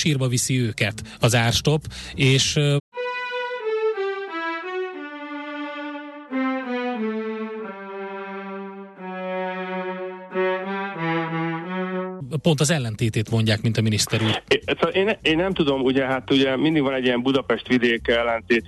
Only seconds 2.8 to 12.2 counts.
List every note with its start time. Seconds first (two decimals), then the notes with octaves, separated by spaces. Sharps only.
2.97 B4
3.64 A4
3.97 G4
4.31 E4
4.65 F#4
4.98 D4
6.31 C4
6.65 B3
6.98 A3
7.65 G3
8.98 F#3
10.32 F#3
10.65 G3
10.98 E3
11.31 E3
11.64 F#3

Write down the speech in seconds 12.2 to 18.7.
pont az ellentétét mondják, mint a miniszter úr. Szóval én, én nem tudom, ugye hát ugye mindig van egy ilyen Budapest vidék ellentét,